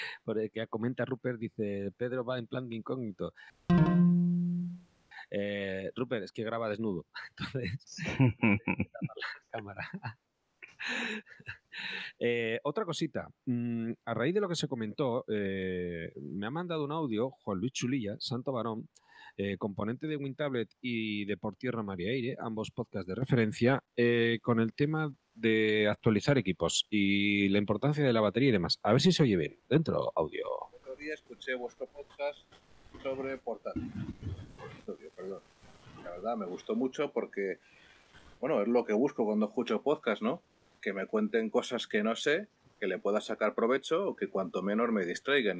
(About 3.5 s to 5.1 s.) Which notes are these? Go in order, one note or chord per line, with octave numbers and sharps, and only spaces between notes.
F3
D#3
F3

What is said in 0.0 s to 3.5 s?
Porque comenta Rupert, dice Pedro va en plan de incógnito.